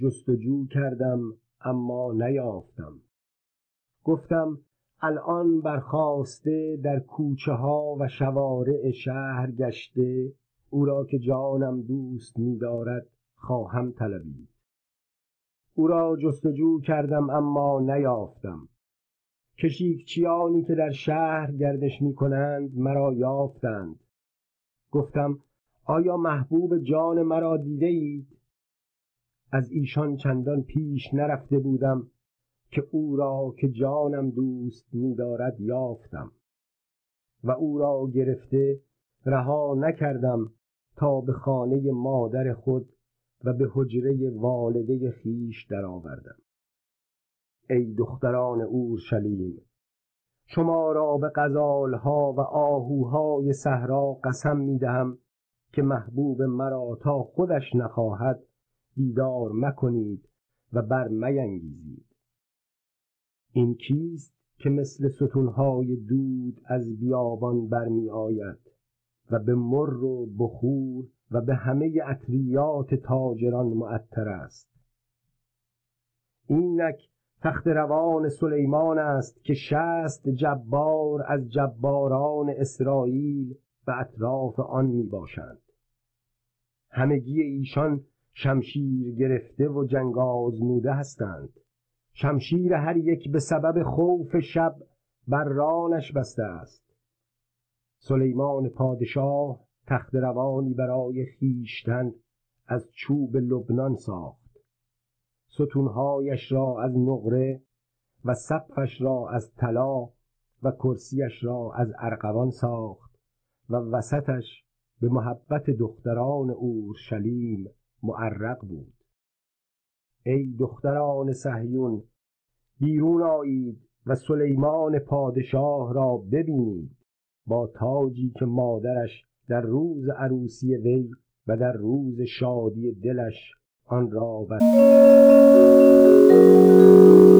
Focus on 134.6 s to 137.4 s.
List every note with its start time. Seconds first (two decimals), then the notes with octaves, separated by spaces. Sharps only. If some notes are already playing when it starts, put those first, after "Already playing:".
Already playing: A#3 D#5
134.73 C#5
134.79 C#4
134.91 D#5
135.05 C#4
135.10 D#5
135.29 C#4 D#5
135.54 F#4
135.80 C#4
136.04 F#4 G#4
136.29 F#3 A#4
136.55 F#3 F#4
136.69 F#4
136.80 F#4 G#4
137.06 D#4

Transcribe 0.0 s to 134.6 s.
جستجو کردم اما نیافتم. گفتم الان برخاسته در کوچه ها و شوارع شهر گشته او را که جانم دوست می‌دارد خواهم طلبید. او را جستجو کردم اما نیافتم. کشیکچیانی که در شهر گردش می کنند مرا یافتند. گفتم آیا محبوب جان مرا دیده اید؟ از ایشان چندان پیش نرفته بودم که او را که جانم دوست می‌دارد یافتم. و او را گرفته رها نکردم تا به خانه مادر خود و به حجره والده خیش درآوردم. ای دختران اورشلیم! شما را به غزالها و آهوهای صحرا قسم می‌دهم که محبوب مرا تا خودش نخواهد بیدار مکنید و بر مینگیزید این کیست که مثل ستونهای دود از بیابان برمی آید و به مر و بخور و به همه اطریات تاجران معطر است؟ اینک تخت روان سلیمان است که شست جبار از جباران اسرائیل و اطراف آن می باشند همگی ایشان شمشیر گرفته و جنگ آزموده هستند. شمشیر هر یک به سبب خوف شب بر رانش بسته است. سلیمان پادشاه تخت روانی برای خیشتن از چوب لبنان ساخت. ستونهایش را از نقره و سقفش را از طلا و کرسیش را از ارغوان ساخت و وسطش به محبت دختران اورشلیم معرق بود. ای دختران صهیون بیرون آیید و سلیمان پادشاه را ببینید. با تاجی که مادرش در روز عروسی وی و در روز شادی دلش آن را بر